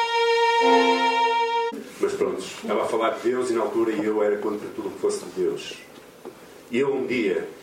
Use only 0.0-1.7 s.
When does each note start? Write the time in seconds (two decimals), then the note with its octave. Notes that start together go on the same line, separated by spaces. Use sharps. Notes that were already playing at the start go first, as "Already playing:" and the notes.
Already playing: A#4
0.60 C4 F4 A4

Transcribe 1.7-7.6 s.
Mas pronto, estava a falar de Deus e na altura eu era contra tudo o que fosse de Deus. E eu um dia